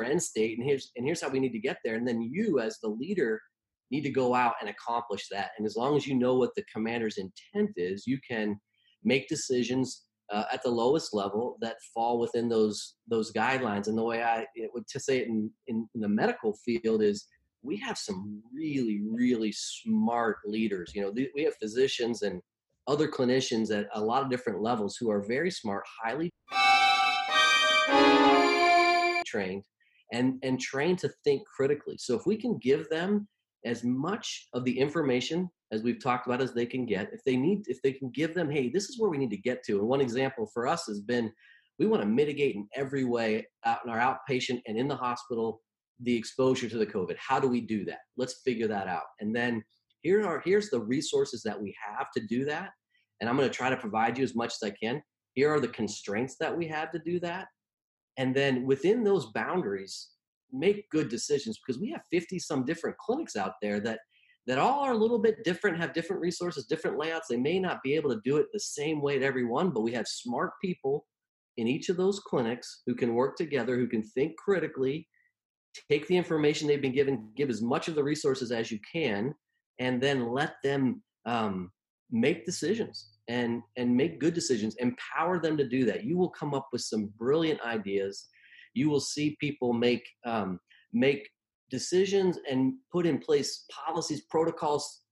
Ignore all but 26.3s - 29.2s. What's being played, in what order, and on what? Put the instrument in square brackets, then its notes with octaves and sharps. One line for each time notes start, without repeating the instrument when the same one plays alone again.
[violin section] F#5 G5 D6 E6
D#5 D6 G6 D7
C#4 D4 E4 G#4 B4
F4 D7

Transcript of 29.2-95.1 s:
trained, and, and trained to think critically. So if we can give them as much of the information as we've talked about as they can get, if they need, if they can give them, hey, this is where we need to get to. And one example for us has been we want to mitigate in every way out in our outpatient and in the hospital the exposure to the COVID. How do we do that? Let's figure that out. And then here are here's the resources that we have to do that. And I'm going to try to provide you as much as I can here are the constraints that we have to do that and then within those boundaries make good decisions because we have 50 some different clinics out there that that all are a little bit different have different resources different layouts they may not be able to do it the same way at every one but we have smart people in each of those clinics who can work together who can think critically take the information they've been given give as much of the resources as you can and then let them um, make decisions and and make good decisions. Empower them to do that. You will come up with some brilliant ideas. You will see people make um, make decisions and put in place policies protocols